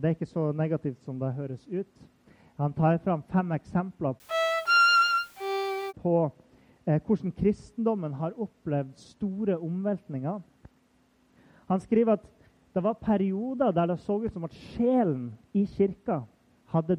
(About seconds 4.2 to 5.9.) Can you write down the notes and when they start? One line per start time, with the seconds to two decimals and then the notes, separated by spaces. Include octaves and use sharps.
4.31 E5
4.68 F6
5.39 G4